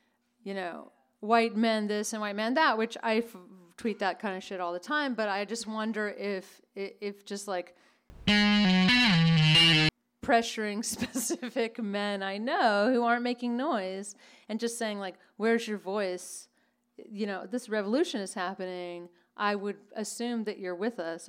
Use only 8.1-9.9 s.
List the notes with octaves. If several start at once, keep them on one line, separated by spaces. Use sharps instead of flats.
G#3
F#3
B3
E3
D#3
E3
D#3